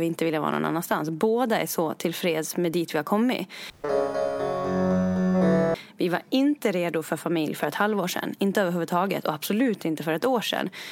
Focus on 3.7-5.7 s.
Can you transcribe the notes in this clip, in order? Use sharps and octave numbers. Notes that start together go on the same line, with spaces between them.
D3
C#3 G#3
C#3 G#3
C#3 F#3
F#2
F#2
F#2
F#3
D3 E3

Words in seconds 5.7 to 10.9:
Vi var inte redo för familj för ett halvår sedan. Inte överhuvudtaget och absolut inte för ett år sedan.